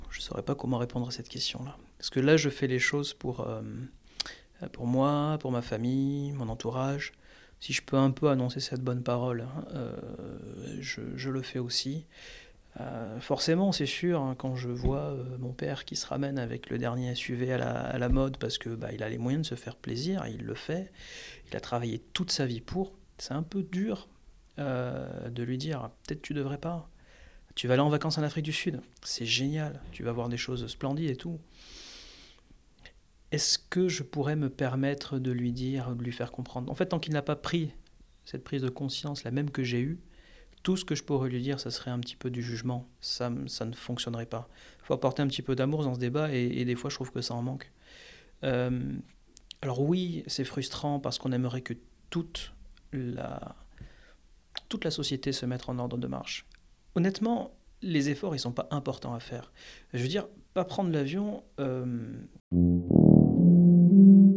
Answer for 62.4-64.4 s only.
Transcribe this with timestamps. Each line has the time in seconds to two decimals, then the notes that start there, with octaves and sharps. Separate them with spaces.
62.51 F2
62.89 D#1
63.38 F3
63.90 G3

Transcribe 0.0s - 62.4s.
Je saurais pas comment répondre à cette question-là, parce que là, je fais les choses pour pour moi, pour ma famille, mon entourage. Si je peux un peu annoncer cette bonne parole, hein, je, le fais aussi. forcément, c'est sûr, hein, quand je vois mon père qui se ramène avec le dernier SUV à la, mode parce que bah, il a les moyens de se faire plaisir, il le fait. Il a travaillé toute sa vie pour. C'est un peu dur de lui dire peut-être tu devrais pas. Tu vas aller en vacances en Afrique du Sud, c'est génial, tu vas voir des choses splendides et tout. Est-ce que je pourrais me permettre de lui dire, de lui faire comprendre? En fait, tant qu'il n'a pas pris cette prise de conscience, la même que j'ai eue, tout ce que je pourrais lui dire, ça serait un petit peu du jugement. Ça, ça ne fonctionnerait pas. Il faut apporter un petit peu d'amour dans ce débat et, des fois, je trouve que ça en manque. Euh, alors oui, c'est frustrant parce qu'on aimerait que toute la, toute la société se mette en ordre de marche honnêtement, les efforts, ils sont pas importants à faire. Je veux dire, pas prendre l'avion, euh,